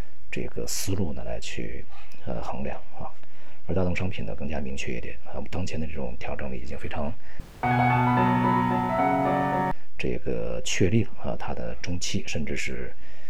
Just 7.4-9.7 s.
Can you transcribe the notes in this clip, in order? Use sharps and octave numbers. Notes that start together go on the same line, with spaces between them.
B2 F#5
G#5
F#5
B2 A5
B5
F#3 A5
F#3 B5
F#3 A5
E5
C#3 F#5
F#3 D5
F#3